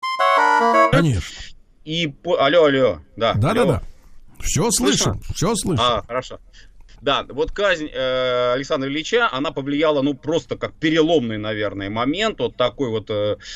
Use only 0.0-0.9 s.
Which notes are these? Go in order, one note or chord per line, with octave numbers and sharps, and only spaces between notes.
C6
C#5 E5 F#5 C6
D4 A#4 B5
A#3 B5
E4 C#5 B5